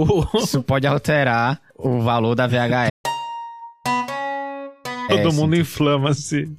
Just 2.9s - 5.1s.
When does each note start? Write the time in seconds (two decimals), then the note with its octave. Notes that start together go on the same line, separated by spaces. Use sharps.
3.05 A#5
3.86 B3
4.08 C#4
4.85 B3